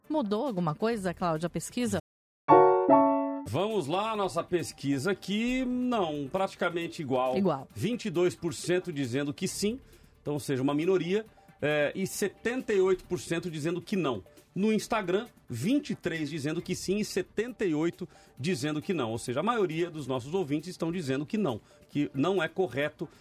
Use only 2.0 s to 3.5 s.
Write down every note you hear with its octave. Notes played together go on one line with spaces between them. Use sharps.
F#4 A#4 C#5 F5 A5 C#6
C#4 E5 A5 C#6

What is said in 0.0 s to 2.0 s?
Mudou alguma coisa, Cláudia, a pesquisa?